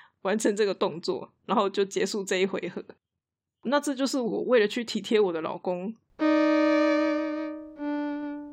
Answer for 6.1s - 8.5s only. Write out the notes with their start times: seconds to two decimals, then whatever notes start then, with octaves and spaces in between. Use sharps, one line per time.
6.21 D#4 D5
7.79 D4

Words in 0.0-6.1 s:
完成这个动作，然后就结束这一回合。那这就是我为了去体贴我的老公，